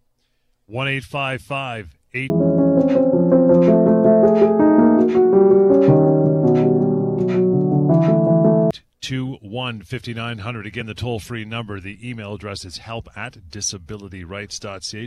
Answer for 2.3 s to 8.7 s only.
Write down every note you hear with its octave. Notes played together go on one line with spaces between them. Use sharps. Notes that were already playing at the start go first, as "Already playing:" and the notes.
Already playing: F2 E3 G#3
C#4
C#4
C4
C4
F3
C4
F3
A3
A3
A3
G#4
G#4
D#4
A#3
F#4
F#4
G3
G3
C#4
D#3
C#4
D#3
B2
G3
G3
B2
F#3
F#3
D3
D3
E3
A3
E3
A3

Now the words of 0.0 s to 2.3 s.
1 855